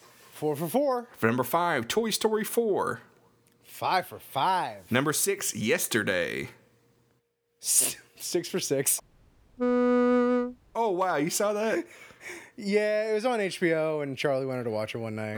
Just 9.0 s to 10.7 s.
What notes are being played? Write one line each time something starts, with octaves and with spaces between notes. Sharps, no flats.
B3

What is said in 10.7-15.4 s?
Oh, wow, you saw that? Yeah, it was on HBO, and Charlie wanted to watch it one night.